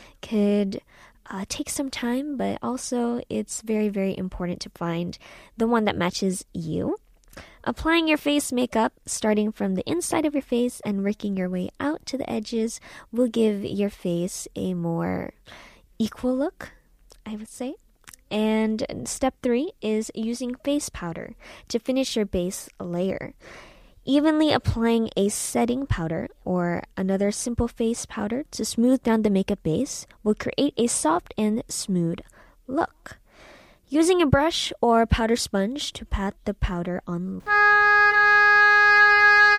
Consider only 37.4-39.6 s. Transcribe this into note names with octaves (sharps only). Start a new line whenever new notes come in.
G#4
G#4